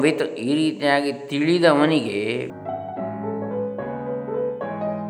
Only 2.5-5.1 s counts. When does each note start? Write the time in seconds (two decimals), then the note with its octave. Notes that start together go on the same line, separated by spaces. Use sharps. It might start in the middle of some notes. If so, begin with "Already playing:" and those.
Already playing: G#1 F#2 D#3 F#3 C#4
2.65 E5
2.69 F#5
2.88 F#5
2.96 A1 G#2 F#3 C#4 E5
3.23 A4
3.42 C#5
3.51 B4
3.78 D#2 C#3 G#3 B3 C#5
4.06 B4
4.28 A4
4.34 B4
4.61 G#2 E3 G#3 C#5
4.81 D#5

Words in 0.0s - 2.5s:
ವಿತ್ ಈ ರೀತಿಯಾಗಿ ತಿಳಿದವನಿಗೆ